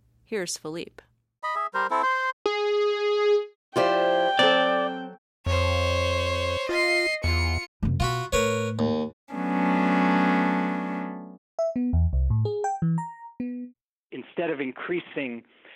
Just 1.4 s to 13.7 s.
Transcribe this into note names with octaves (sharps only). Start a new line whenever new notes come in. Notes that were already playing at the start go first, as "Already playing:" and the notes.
D#5 B5
G#4 E5
G3 A#4 C5
C4 E4 A4
C5 C6
G#4
F3 E4 F4 G4 C5 D5 G5
F#3 C4 A4 D5
F2 C5 C#5
F4 D#5 C7
E2 F4 C#7
F#2 C3
B2 F4 F#4 B5
A2 A#4 B4 C#5
D#2
F#3 A3 B3 C#4 D4
E5
B3
E2
C2
A2
G#4
G5
E3
A#5
B3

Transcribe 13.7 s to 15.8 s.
Instead of increasing